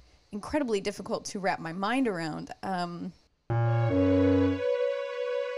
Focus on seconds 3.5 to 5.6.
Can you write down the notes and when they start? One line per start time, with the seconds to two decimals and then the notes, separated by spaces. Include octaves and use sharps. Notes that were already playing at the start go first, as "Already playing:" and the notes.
Already playing: A#2
3.60 C#5
3.90 F#2 B4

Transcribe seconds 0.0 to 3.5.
incredibly difficult to wrap my mind around. Um,